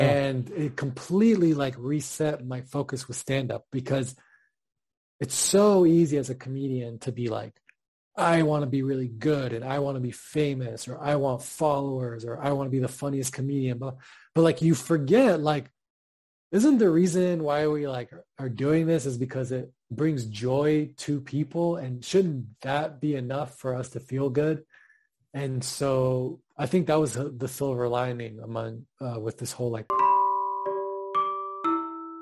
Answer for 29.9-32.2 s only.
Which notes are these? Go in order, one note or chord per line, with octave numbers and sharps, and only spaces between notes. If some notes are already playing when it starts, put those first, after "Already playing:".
Already playing: G4 D5 C6 D6
B5
G4 D5
D6
E4 E6